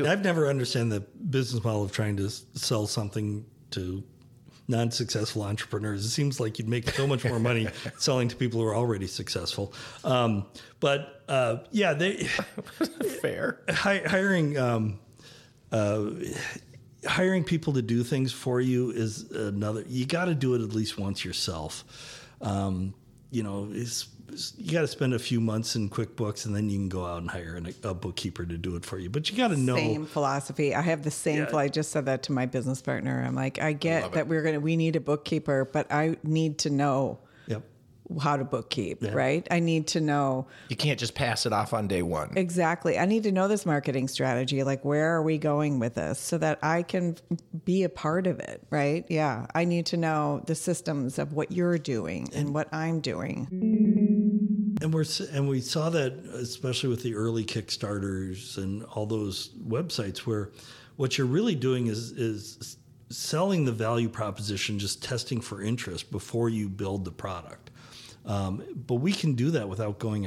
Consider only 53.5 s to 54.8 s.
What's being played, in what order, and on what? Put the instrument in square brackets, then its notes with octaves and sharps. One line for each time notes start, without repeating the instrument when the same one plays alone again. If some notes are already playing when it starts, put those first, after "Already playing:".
Already playing: [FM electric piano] F#3
A3
G#3
F#3
G#3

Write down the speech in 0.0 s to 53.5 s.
do? I've never understand the business model of trying to sell something to non-successful entrepreneurs. It seems like you'd make so much more money selling to people who are already successful. Um, but uh, yeah, they Fair. hi, hiring um, uh, hiring people to do things for you is another. You got to do it at least once yourself. Um, you know, it's, you got to spend a few months in QuickBooks, and then you can go out and hire an, a bookkeeper to do it for you. But you got to know. Same philosophy. I have the same. Yeah. I just said that to my business partner. I'm like, I get love that it. we're gonna we need a bookkeeper, but I need to know. How to bookkeep, Yeah. right? I need to know You can't just pass it off on day one. exactly. I need to know this marketing strategy. Like, where are we going with this, so that I can be a part of it, right? Yeah, I need to know the systems of what you're doing and what I'm doing.